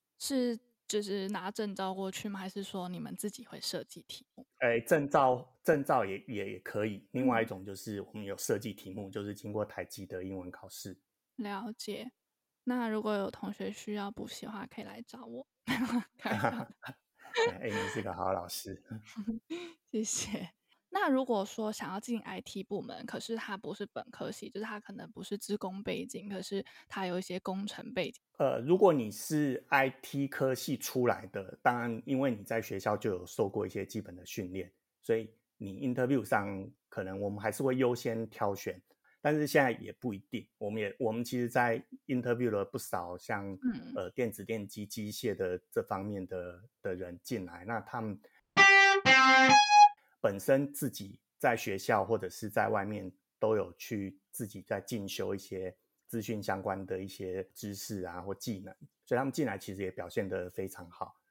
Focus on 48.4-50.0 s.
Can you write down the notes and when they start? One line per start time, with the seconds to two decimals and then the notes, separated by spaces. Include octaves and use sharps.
48.57 G4
49.06 C4
49.49 G#5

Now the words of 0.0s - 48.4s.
是就是拿证照过去吗？还是说你们自己会设计题目？哎，证照证照也也也可以。另外一种就是我们有设计题目，嗯、就是经过台积的英文考试。了解。那如果有同学需要补习的话，可以来找我。哎，你是个好老师，谢谢。那如果说想要进 IT 部门，可是他不是本科系，就是他可能不是资工背景，可是他有一些工程背景。呃，如果你是 IT 科系出来的，当然因为你在学校就有受过一些基本的训练，所以你 interview 上可能我们还是会优先挑选。但是现在也不一定，我们也我们其实，在 interview 了不少像、嗯、呃电子电机、机械的这方面的的人进来，那他们